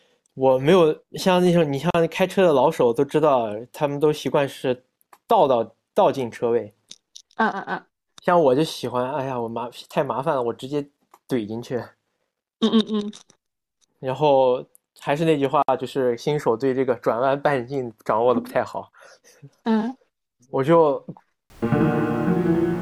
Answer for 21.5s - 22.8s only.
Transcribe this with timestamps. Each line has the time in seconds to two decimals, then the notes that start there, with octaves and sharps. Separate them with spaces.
21.62 A#2
21.72 D3
21.81 D#3
22.27 F#3
22.36 F3
22.46 E3
22.55 F3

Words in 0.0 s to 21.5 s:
我没有像那时候，你像开车的老手都知道，他们都习惯是倒到倒进车位。嗯嗯嗯。像我就喜欢，哎呀，我麻太麻烦了，我直接怼进去。嗯嗯嗯。然后。还是那句话，就是新手对这个转弯半径掌握的不太好。嗯，我就